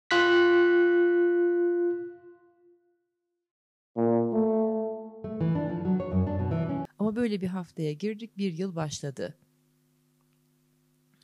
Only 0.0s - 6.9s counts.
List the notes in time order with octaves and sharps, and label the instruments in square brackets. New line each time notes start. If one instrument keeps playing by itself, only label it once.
[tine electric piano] F4 F#6 B6
[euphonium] A#2
A3
[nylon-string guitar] A3
E3
D4
F3
F#3
C#5
F#2
D4
B2
E3
C#4